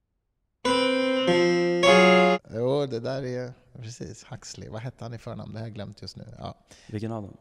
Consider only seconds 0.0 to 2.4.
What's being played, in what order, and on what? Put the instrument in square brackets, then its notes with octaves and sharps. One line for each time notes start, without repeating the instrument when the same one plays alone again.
[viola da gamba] C4 [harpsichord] B4
[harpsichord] F3
[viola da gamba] F#3 F4 G#4 [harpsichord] C#5